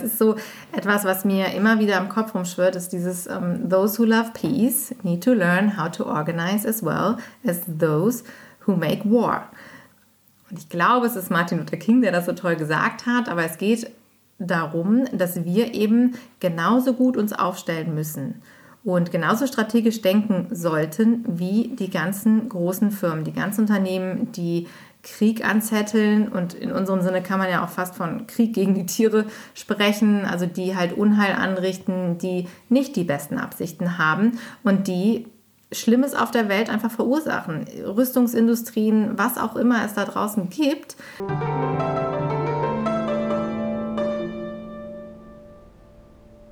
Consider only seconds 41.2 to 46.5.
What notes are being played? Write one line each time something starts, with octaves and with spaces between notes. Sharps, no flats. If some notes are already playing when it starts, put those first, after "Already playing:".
Already playing: G3
D3 G4
A#4
A4
C4
C5
D3
E5
D3 E5
D5
D3
A4
F4
A#4
A3 C5
E3 E5
A3 D5
E3 D5
A2
A3
F3 D5
F3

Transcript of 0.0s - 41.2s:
ist so etwas, was mir immer wieder im Kopf rumschwirrt, ist dieses um, ähm, Those who love peace need to learn how to organize as well as those who make war. Und ich glaube, es ist Martin Luther King, der das so toll gesagt hat, aber es geht darum, dass wir eben genauso gut uns aufstellen müssen und genauso strategisch denken sollten wie die ganzen großen Firmen, die ganzen Unternehmen, die Krieg anzetteln und in unserem Sinne kann man ja auch fast von Krieg gegen die Tiere sprechen, also die halt Unheil anrichten, die nicht die besten Absichten haben und die Schlimmes auf der Welt einfach verursachen. Rüstungsindustrien, was auch immer es da draußen gibt,